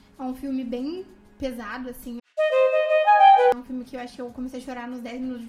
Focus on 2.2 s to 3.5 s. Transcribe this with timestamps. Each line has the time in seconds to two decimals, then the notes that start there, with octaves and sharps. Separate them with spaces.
2.38 D#5
2.51 C5
2.72 D#5
2.89 D#5
3.06 G#5
3.18 G5
3.37 B4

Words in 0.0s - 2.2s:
É um filme bem pesado, assim.